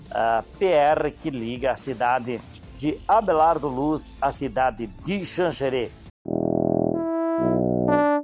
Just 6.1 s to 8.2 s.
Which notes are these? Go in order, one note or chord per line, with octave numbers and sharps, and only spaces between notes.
E1
E4
B1
D4